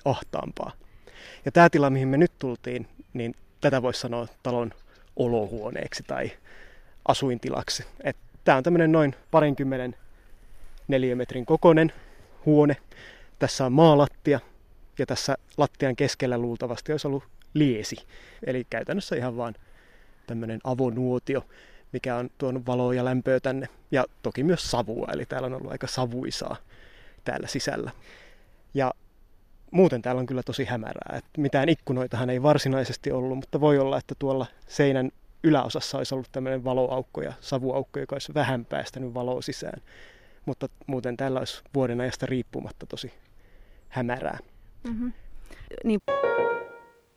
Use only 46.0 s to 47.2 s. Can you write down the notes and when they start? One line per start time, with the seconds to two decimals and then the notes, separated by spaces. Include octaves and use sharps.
46.08 C#5
46.23 A#4
46.38 A#4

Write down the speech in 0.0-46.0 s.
ahtaampaa. Ja tämä tila, mihin me nyt tultiin, niin tätä voisi sanoa talon olohuoneeksi tai asuintilaksi. Tämä on tämmöinen noin parinkymmenen neliömetrin kokoinen huone. Tässä on maalattia ja tässä lattian keskellä luultavasti olisi ollut liesi. Eli käytännössä ihan vaan tämmöinen avonuotio, mikä on tuonut valoa ja lämpöä tänne. Ja toki myös savua, eli täällä on ollut aika savuisaa täällä sisällä. Ja muuten täällä on kyllä tosi hämärää. Että mitään ikkunoitahan ei varsinaisesti ollut, mutta voi olla, että tuolla seinän yläosassa olisi ollut tämmöinen valoaukko ja savuaukko, joka olisi vähän päästänyt valoa sisään. Mutta muuten täällä olisi vuoden ajasta riippumatta tosi hämärää. Mm-hmm. Niin